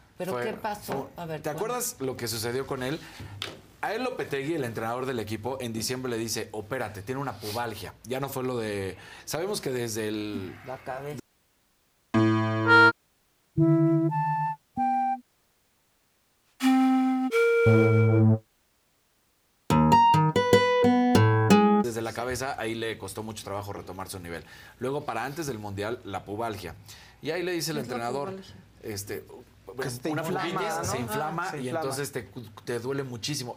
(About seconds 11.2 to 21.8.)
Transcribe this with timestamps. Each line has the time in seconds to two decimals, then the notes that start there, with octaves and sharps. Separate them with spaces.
12.14 A2
12.67 A#4
13.58 D3 D#3 E4
14.10 A5
14.77 B3 G5
16.62 C4
17.31 A#4
17.66 A2
19.70 D#2
19.92 A#5
20.14 D#3
20.36 B4
20.53 B4
20.84 B3
21.15 A2
21.50 G#3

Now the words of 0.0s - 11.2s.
¿Pero qué pasó? A ver, ¿Te acuerdas lo que sucedió con él? A él Lopetegui, el entrenador del equipo, en diciembre le dice, opérate, tiene una pubalgia. Ya no fue lo de... Sabemos que desde el... La cabeza.